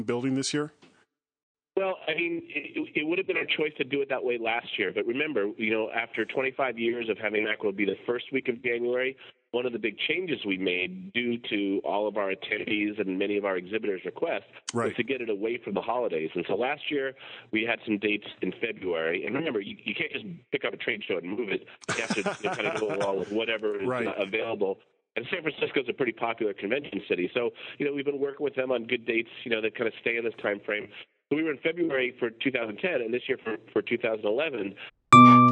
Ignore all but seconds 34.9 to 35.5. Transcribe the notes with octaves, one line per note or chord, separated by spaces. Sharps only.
B2 D6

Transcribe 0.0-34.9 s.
building this year? Well, I mean, it, it, would have been our choice to do it that way last year. But remember, you know, after 25 years of having Macworld be the first week of January, one of the big changes we made due to all of our attendees and many of our exhibitors' requests right. was to get it away from the holidays. And so last year we had some dates in February. And remember, you, you can't just pick up a trade show and move it. You have to you know, kind of go along with whatever is right. available. And San Francisco is a pretty popular convention city, so you know we've been working with them on good dates, you know, that kind of stay in this time frame. So we were in February for 2010, and this year for, for 2011,